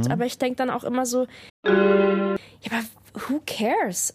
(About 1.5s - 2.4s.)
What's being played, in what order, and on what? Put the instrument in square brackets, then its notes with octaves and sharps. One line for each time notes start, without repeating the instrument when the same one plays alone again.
[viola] G3 F4 [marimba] F#4 G#4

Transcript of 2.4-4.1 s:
ja, aber who cares?